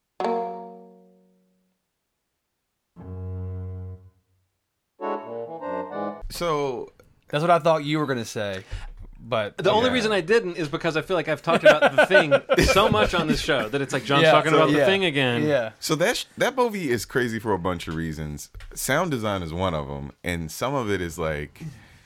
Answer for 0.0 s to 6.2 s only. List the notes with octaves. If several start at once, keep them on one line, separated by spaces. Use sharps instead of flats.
F#3 A#3
F#2
G#3 D4 E4 F#4 A4 C#5
A#2
E3
F#2 D4 C5 A#5
G#2 E3 G#3 D5 F#5